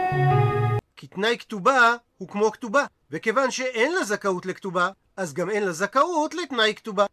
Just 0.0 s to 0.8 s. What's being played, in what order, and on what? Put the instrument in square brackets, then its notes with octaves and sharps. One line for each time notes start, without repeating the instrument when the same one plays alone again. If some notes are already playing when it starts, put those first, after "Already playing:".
Already playing: [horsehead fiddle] F#4
[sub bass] C#3
[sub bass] A#2 [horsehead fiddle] G#4
[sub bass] A#2